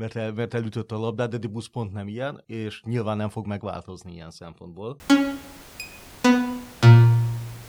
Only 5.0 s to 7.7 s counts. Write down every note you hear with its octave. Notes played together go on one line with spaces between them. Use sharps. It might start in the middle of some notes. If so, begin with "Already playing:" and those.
C#4
D#7
B3
A#2